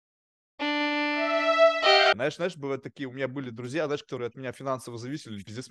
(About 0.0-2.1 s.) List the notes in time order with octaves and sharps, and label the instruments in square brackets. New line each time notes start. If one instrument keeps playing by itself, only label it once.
[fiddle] D4
[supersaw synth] E5
[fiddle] G4 D#5 [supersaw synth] F5 F#5 G6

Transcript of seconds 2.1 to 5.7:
Знаешь, знаешь, бывают такие, у меня были друзья, знаешь, которые от меня финансово зависели, пиздец